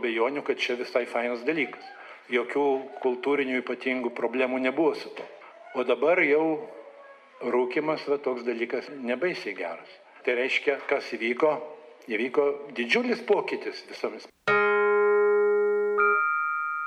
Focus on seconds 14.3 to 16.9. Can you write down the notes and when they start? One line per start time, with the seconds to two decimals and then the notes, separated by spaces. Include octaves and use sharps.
14.48 G#3 F6 A#6 C#7
15.98 D#6 F6 D7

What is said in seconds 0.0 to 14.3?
abejonių, kad čia visai fainas dalykas. Jokių kultūrinių ypatingų problemų nebuvo su to. O dabar jau rūkimas va toks dalykas nebaisiai geras. Tai reiškia, kas įvyko? Įvyko didžiulis pokytis visomis